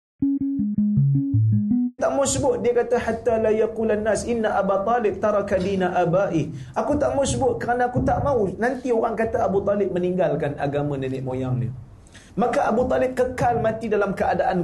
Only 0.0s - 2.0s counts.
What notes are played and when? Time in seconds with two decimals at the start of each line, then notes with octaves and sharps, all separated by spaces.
0.22 C#4
0.41 C#4
0.59 G#3
0.78 G#3
0.97 C#3
1.15 C#4
1.33 A2
1.52 G#3
1.71 B3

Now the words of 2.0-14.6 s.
tak mau sebut. Dia kata hatta la yaqulan nas inna Abu Talib taraka dina abai. Aku tak mau sebut kerana aku tak mau. Nanti orang kata Abu Talib meninggalkan agama nenek moyang dia. Maka Abu Talib kekal mati dalam keadaan